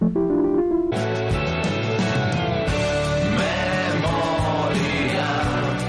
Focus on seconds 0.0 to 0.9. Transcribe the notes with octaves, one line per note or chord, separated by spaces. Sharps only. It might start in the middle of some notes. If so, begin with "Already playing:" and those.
F3 A3
E4 G4
D4 F4
G4
F4
E4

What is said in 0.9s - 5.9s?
Memoria